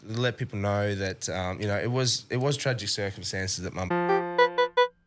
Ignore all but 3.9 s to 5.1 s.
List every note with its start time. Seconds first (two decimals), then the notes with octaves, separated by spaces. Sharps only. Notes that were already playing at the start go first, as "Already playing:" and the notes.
Already playing: F3
4.09 G4
4.38 B4
4.58 B4
4.77 B4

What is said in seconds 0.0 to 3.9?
let people know that, um, you know, it was, it was tragic circumstances that Mum